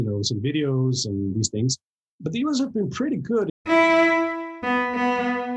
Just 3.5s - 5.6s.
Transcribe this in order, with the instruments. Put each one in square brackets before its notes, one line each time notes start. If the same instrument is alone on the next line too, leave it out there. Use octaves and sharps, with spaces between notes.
[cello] E4
B3
B3